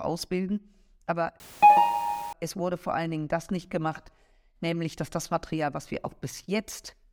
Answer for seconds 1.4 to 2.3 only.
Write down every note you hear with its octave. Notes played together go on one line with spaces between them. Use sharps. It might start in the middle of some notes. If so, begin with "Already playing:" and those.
G#5
D5
A#5